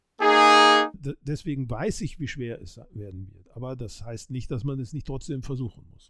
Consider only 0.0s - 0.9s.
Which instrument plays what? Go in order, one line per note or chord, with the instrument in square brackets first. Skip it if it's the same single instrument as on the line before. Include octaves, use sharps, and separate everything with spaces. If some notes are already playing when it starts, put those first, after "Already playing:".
[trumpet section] A#3 D#4 G#4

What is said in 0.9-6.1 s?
deswegen weiß ich, wie schwer es werden wird. Aber das heißt nicht, dass man es nicht trotzdem versuchen muss.